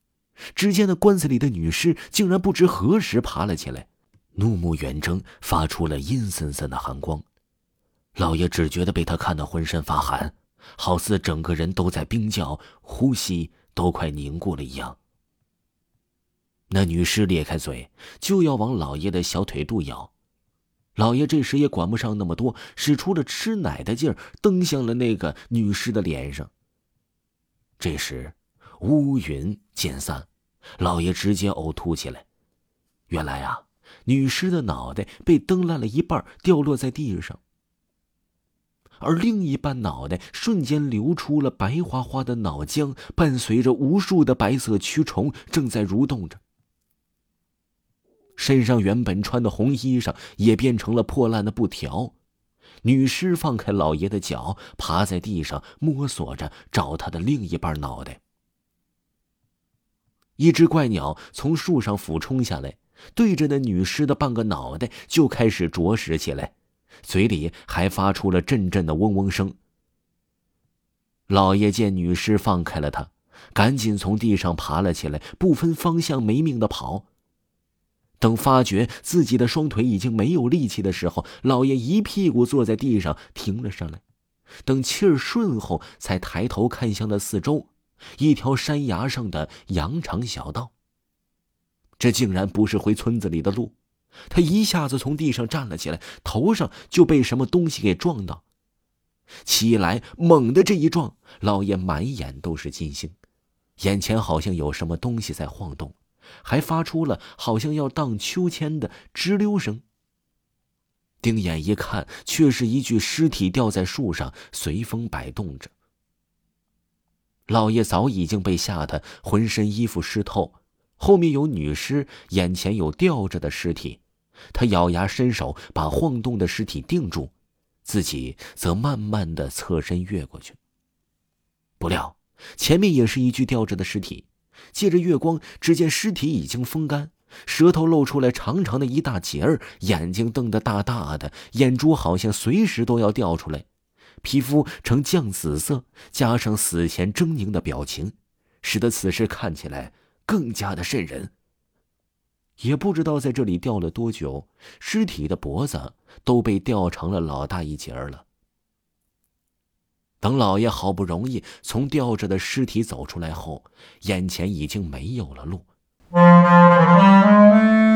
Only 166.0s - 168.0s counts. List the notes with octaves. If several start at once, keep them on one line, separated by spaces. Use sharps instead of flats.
F3
F3
F3
E3
F3
G3
G#3
A3